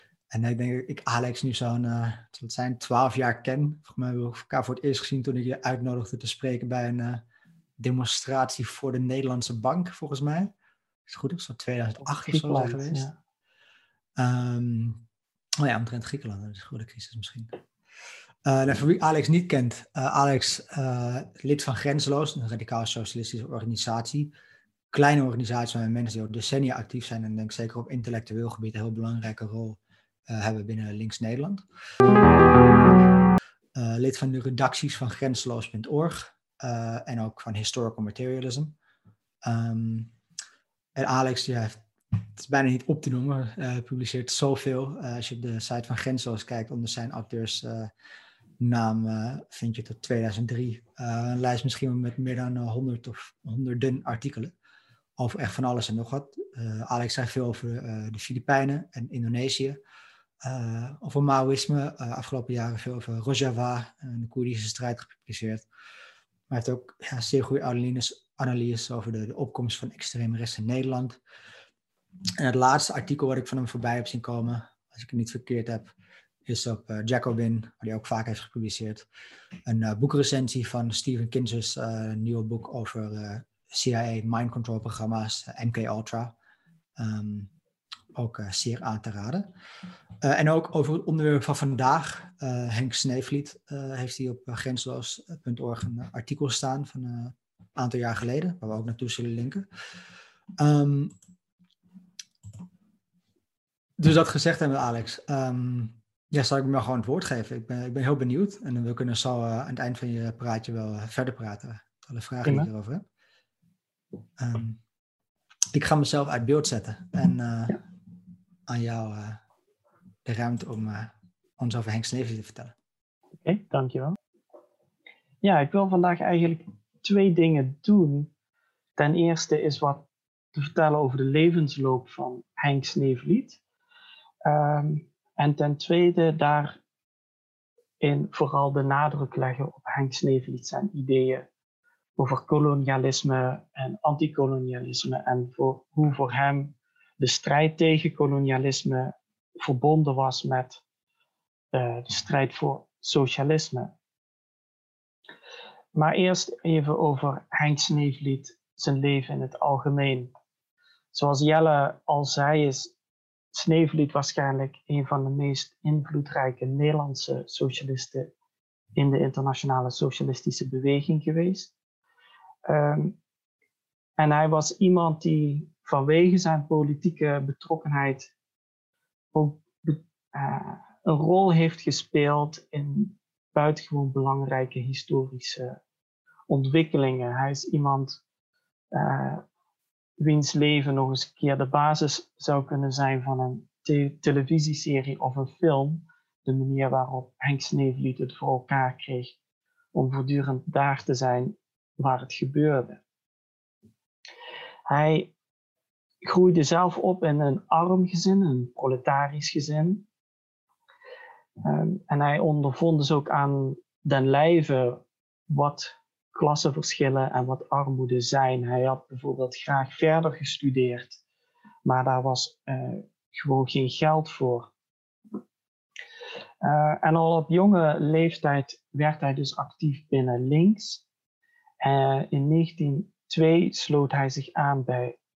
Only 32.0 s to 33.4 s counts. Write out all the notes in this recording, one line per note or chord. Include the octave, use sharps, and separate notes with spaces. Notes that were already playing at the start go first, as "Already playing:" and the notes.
Already playing: B2 G4
G#3
G#4
E2
E2 G4
B2
G#3
F#3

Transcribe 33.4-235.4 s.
lid van de redacties van grenzeloos.org en ook van Historical Materialism. Um, en Alex, die het is bijna niet op te noemen, publiceert zoveel. als je op de site van Grenzeloos kijkt onder zijn auteurs naam uh, vind je tot 2003. Uh, een lijst misschien met meer dan 100 of honderden artikelen over echt van alles en nog wat. Alex zei veel over de Filipijnen en Indonesië. over Maoïsme, afgelopen jaren veel over Rojava en de Koerdische strijd gepubliceerd. Maar hij heeft ook ja, zeer goede analyses, over de, de opkomst van extreme rechts in Nederland. En het laatste artikel wat ik van hem voorbij heb zien komen, als ik het niet verkeerd heb, is op uh, Jacobin, waar hij ook vaak heeft gepubliceerd. Een uh, boekrecensie van Steven Kinzer's uh, nieuwe boek over CIA mind control programma's, MK Ultra. Um, ook zeer aan te raden. en ook over het onderwerp van vandaag. Henk Sneevliet heeft hij op grensloos.org een artikel staan van een aantal jaar geleden, waar we ook naartoe zullen linken. Um, dus dat gezegd hebben, Alex. Um, ja, zal ik me gewoon het woord geven? Ik ben, ik ben heel benieuwd. En we kunnen zo uh, aan het eind van je praatje wel uh, verder praten. Alle vragen die je erover hebt. Um, ik ga mezelf uit beeld zetten. En uh, ja. aan jou de ruimte om ons over Henk Sneevliet te vertellen. Oké, okay, dankjewel. Ja, ik wil vandaag eigenlijk twee dingen doen. Ten eerste is wat te vertellen over de levensloop van Henk Sneevliet. Um, en ten tweede daarin vooral de nadruk leggen op Henk Sneevliet zijn ideeën over kolonialisme en antikolonialisme en voor, hoe voor hem de strijd tegen kolonialisme verbonden was met uh, de strijd voor socialisme. Maar eerst even over Henk Sneevliet, zijn leven in het algemeen. Zoals Jelle al zei, is Sneevliet waarschijnlijk een van de meest invloedrijke Nederlandse socialisten in de internationale socialistische beweging geweest. Um, en hij was iemand die vanwege zijn politieke betrokkenheid ook uh, een rol heeft gespeeld in buitengewoon belangrijke historische ontwikkelingen. Hij is iemand uh, wiens leven nog eens een keer de basis zou kunnen zijn van een te televisieserie of een film. De manier waarop Henk Sneevliet het voor elkaar kreeg om voortdurend daar te zijn waar het gebeurde. Hij groeide zelf op in een arm gezin, een proletarisch gezin. Um, en hij ondervond dus ook aan den lijve wat klassenverschillen en wat armoede zijn. Hij had bijvoorbeeld graag verder gestudeerd, maar daar was uh, gewoon geen geld voor. Uh, en al op jonge leeftijd werd hij dus actief binnen links. Uh, in 1902 sloot hij zich aan bij